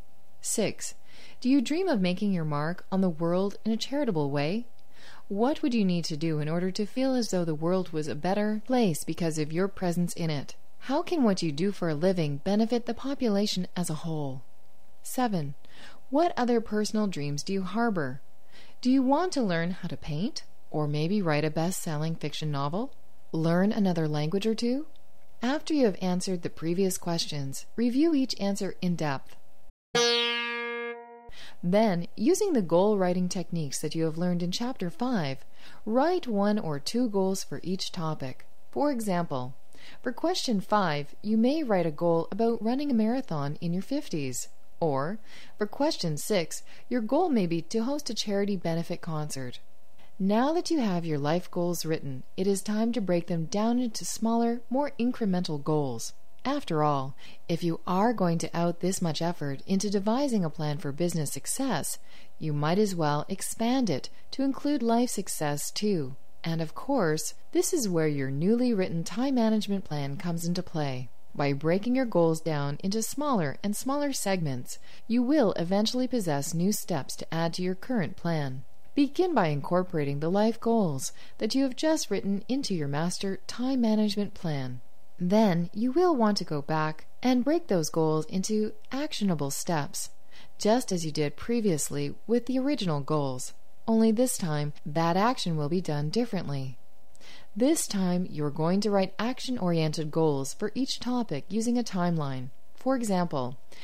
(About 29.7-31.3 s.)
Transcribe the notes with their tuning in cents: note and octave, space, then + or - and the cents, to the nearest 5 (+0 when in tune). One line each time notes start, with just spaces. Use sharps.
A#3 +25